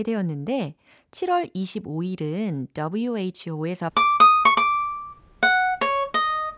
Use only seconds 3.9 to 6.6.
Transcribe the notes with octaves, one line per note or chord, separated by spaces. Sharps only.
D6
D#6
C#6
D6
F#5
C#5
D#5